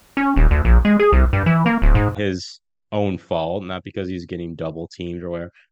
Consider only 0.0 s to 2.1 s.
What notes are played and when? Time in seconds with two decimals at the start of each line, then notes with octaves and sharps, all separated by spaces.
0.17 C#4
0.36 D#1
0.51 D2
0.65 A#1
0.85 G#3
0.99 G#4
1.12 C2
1.33 G2
1.46 E3
1.66 A#3
1.82 D1
1.95 G#2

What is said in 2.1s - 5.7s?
by his own fault, not because he's getting double teamed or whatever.